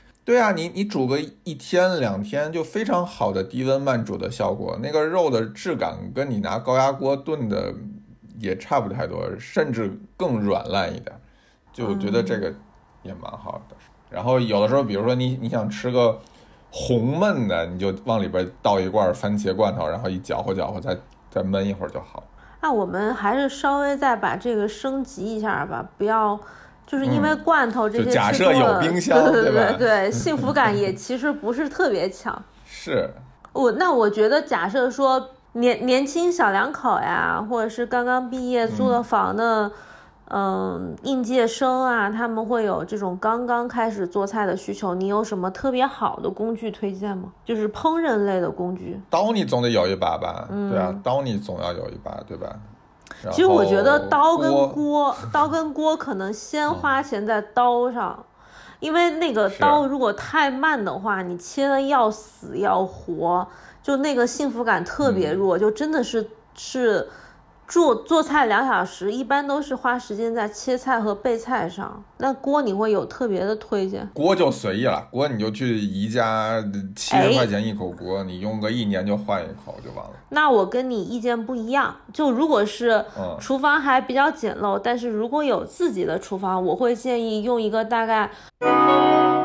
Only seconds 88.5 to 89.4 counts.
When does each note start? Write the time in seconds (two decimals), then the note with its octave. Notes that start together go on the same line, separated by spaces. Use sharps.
88.62 C#3 F#3 B3 D#4 B4
88.87 C#5
89.11 D#5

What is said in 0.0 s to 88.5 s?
对啊，你你煮个一天两天就非常好的低温慢煮的效果，那个肉的质感跟你拿高压锅炖的也差不太多，甚至更软烂一点，就我觉得这个也蛮好的。然后有的时候，比如说你你想吃个红焖的，你就往里边倒一罐番茄罐头，然后一搅和搅和，再再焖一会儿就好。那我们还是稍微再把这个升级一下吧，不要就是因为罐头这就件假设有冰箱 对对对对对， 幸福感也其实不是特别强。是，我那我觉得，假设说年年轻小两口呀，或者是刚刚毕业租了房的，嗯，应届生啊，他们会有这种刚刚开始做菜的需求。你有什么特别好的工具推荐吗？就是烹饪类的工具。刀你总得有一把吧？对啊，刀你总要有一把，对吧？其实我觉得刀跟锅锅，刀跟锅可能先花钱在刀上，因为那个刀如果太慢的话，你切的要死要活，就那个幸福感特嗯别弱，就真的是是做做菜两小时，一般都是花时间在切菜和备菜上。那锅你会有特别的推荐？锅就随意了，锅你就去宜家七哎十块钱一口锅，你用个一年就换一口就完了。那我跟你意见不一样，就如果是嗯厨房还比较简陋，但是如果有自己的厨房，我会建议用一个大概